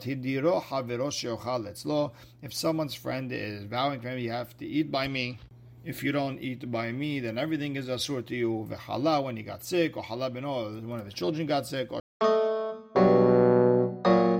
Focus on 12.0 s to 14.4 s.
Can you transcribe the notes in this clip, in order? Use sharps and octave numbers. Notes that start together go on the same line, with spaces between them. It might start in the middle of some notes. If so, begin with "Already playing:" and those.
A3 D#5
G2 B2 F#3
A#2 F#3 D#6